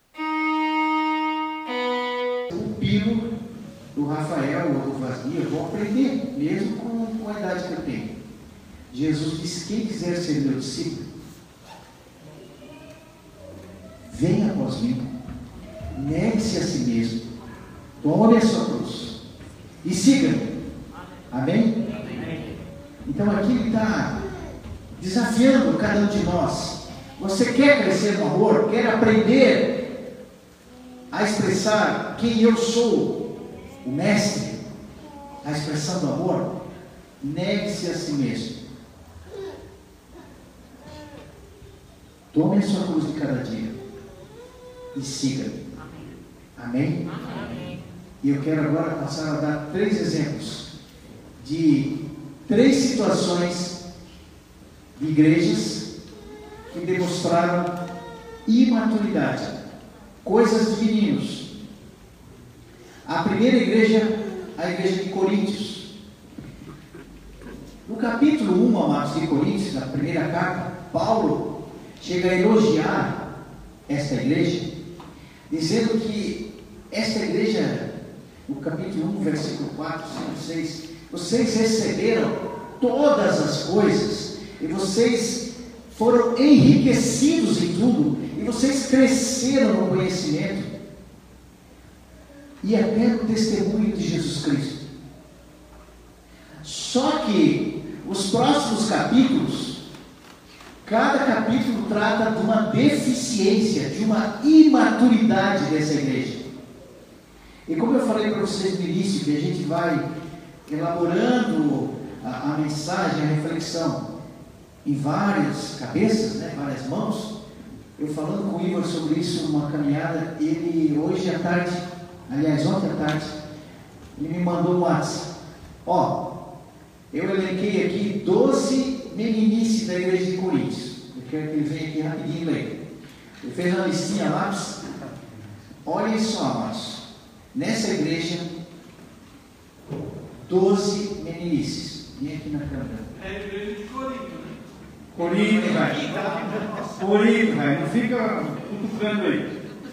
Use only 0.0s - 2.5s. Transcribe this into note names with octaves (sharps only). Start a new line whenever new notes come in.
D#4
B3